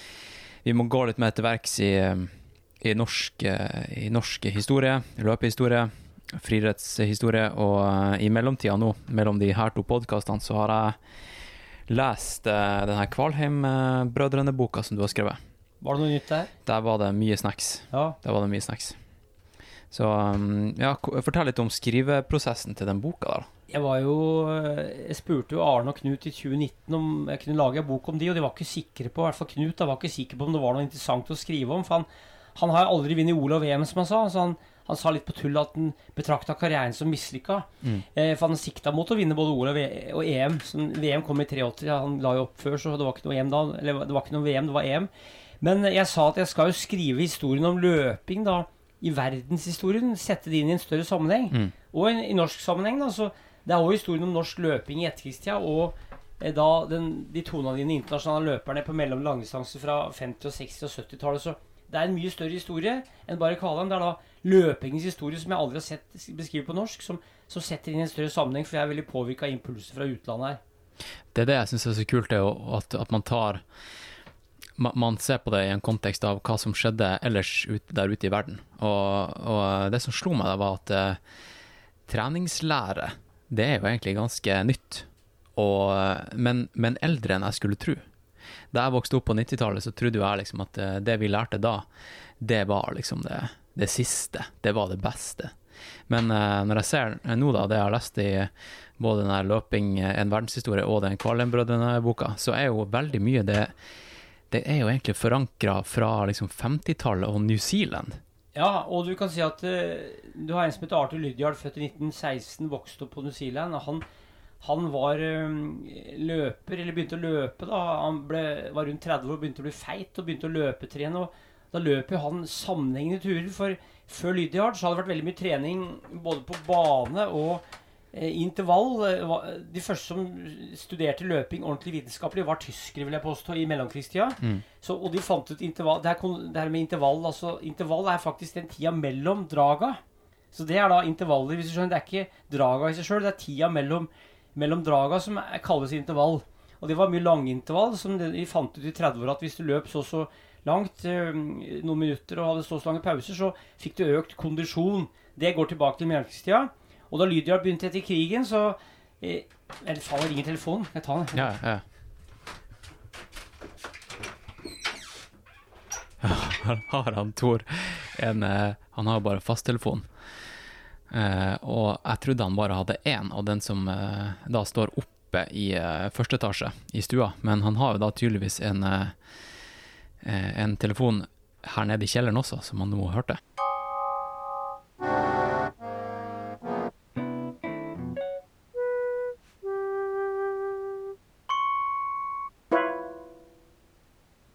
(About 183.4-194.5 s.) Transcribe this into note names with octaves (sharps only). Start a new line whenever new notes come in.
C#5 G5 G#5 C6 D6 D#6
D2 G#2 C3 C4 D4 F#4
G#2 A#3
F#2 A#2 C#3 F3 A#3 B3
C3 B3 D4 E4
D#3 A3 C4 D4 E4
F2 B2
C#5 F#5
B4
G4
C6 C#6 C#7
E4 F4 B4 C#5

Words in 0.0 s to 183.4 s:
vi må gå litt mer til verks i, eh, i, norsk, eh, i norsk historie, løpehistorie, friidrettshistorie, og eh, i mellomtida nå, mellom de her to podkastene, så har jeg lest uh, den Kvalheim-brødrene-boka som du har skrevet. Var det noe nytt der? Der var det mye snacks. Ja. Der var det mye snacks. Så um, ja, fortell litt om skriveprosessen til den boka der. da. Jeg var jo Jeg spurte jo Arne og Knut i 2019 om jeg kunne lage en bok om de, og de var ikke sikre på, i hvert fall Knut, da var ikke sikker på om det var noe interessant å skrive om. For han, han har aldri vunnet OL og VM, som han sa. Så han, han sa litt på tull at han betrakta karrieren som mislykka. Mm. Eh, for han sikta mot å vinne både OL og, og EM. Så VM kom i 83, han la jo opp før, så det var ikke noe EM da. Eller det var ikke noe VM, det var EM. Men jeg sa at jeg skal jo skrive historien om løping, da. I verdenshistorien. Sette det inn i en større sammenheng. Mm. Og i, i norsk sammenheng, da. Så det er òg historien om norsk løping i etterkrigstida. Og eh, da den, de toneangivende internasjonale løperne på mellom langdistanse fra 50-, og 60- og 70-tallet. Så det er en mye større historie enn bare Kvalheim. Det er da løpingens historie som jeg aldri har sett beskrevet på norsk, som, som setter inn i en større sammenheng, for jeg er veldig påvirka av impulser fra utlandet her. Det er det jeg syns er så kult, det at, at man tar Man ser på det i en kontekst av hva som skjedde ellers ut, der ute i verden. Og, og det som slo meg, da var at uh, treningslære, det er jo egentlig ganske nytt. Og, men, men eldre enn jeg skulle tro. Da jeg vokste opp på 90-tallet, så trodde jeg liksom at eh, det vi lærte da, det var liksom det, det siste. Det var det beste. Men uh, når jeg ser eh, nå da, det jeg har lest i både den her løping, en verdenshistorie og den Kvalheim-brødrene-boka, så er jo veldig mye det Det er jo egentlig forankra fra liksom 50-tallet og New Zealand. Ja, og du kan si at uh, du har en som heter Arthur Lydiard, født i 1916, vokste opp på New Zealand. og Han, han var eh, løper, eller begynte å løpe da. Han ble, var rundt 30 år, begynte å bli feit og begynte å løpetrene. og Da løp jo han sammenhengende turer. For før Lydiard så hadde det vært veldig mye trening både på bane og eh, intervall. Eh, De første som studerte løping ordentlig vitenskapelig, var tyskere, vil jeg påstå, i mellomkrigstida. Så, og de fant ut intervall det her, det her med intervall altså, Intervall er faktisk den tida mellom draga. Så det er da intervaller, hvis du skjønner. Det er ikke draga i seg sjøl, det er tida mellom, mellom draga som er, kalles intervall. Og det var mye langintervall, som de fant ut i 30-åra at hvis du løp så så langt, eh, noen minutter og hadde så så lange pauser, så fikk du økt kondisjon. Det går tilbake til mellomkrigstida. Og da Lydia begynte etter krigen, så eh, Eller faller ringer telefonen. Jeg ta den? Ja, ja. har, har han Tor en eh, Han har bare fasttelefon. Eh, og jeg trodde han bare hadde én, og den som eh, da står oppe i eh, første etasje i stua. Men han har jo da tydeligvis en, en telefon her nede i kjelleren også, som han nå hørte.